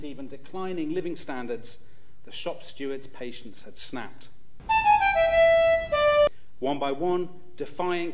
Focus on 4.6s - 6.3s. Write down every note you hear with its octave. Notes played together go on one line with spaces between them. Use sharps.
A5
G#5
G5
E5
E5
D5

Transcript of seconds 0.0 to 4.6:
even declining living standards, the shop steward's patience had snapped.